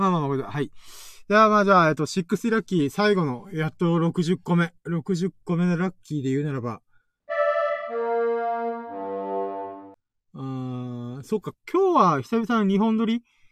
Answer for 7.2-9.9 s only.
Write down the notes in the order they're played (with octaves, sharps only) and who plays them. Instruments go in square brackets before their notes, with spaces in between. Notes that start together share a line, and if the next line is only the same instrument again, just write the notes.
[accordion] D5 E5
A#3
G2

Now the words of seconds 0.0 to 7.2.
まあまあまあ、はい。じゃあまあじゃあ、えっと、6ラッキー、最後の、やっと60個目。60個目のラッキーで言うならば、